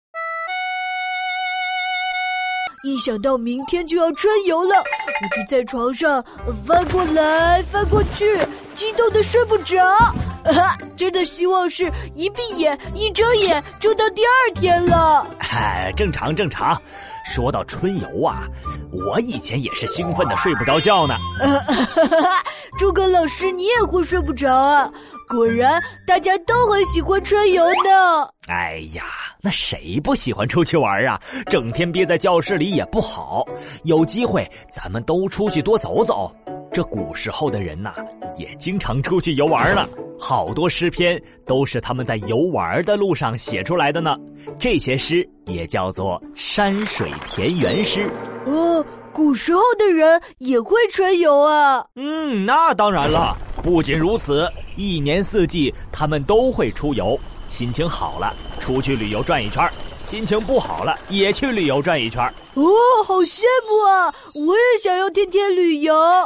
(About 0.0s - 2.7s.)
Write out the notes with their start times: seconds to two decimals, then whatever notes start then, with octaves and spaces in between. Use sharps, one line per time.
0.15 E5
0.48 F#5
2.13 F#5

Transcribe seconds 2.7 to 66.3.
一想到明天就要春游了，我就在床上翻过来翻过去。激动的睡不着，真的希望是一闭眼一睁眼就到第二天了。嗨， 正常正常。说到春游啊，我以前也是兴奋的睡不着觉呢。诸葛老师，你也会睡不着啊？果然，大家都很喜欢春游呢。哎呀，那谁不喜欢出去玩啊？整天憋在教室里也不好。有机会，咱们都出去多走走。这古时候的人呐，也经常出去游玩呢。好多诗篇都是他们在游玩的路上写出来的呢。这些诗也叫做山水田园诗。哦，古时候的人也会春游啊？嗯，那当然了。不仅如此，一年四季他们都会出游。心情好了，出去旅游转一圈；心情不好了，也去旅游转一圈。哦，好羡慕啊！我也想要天天旅游。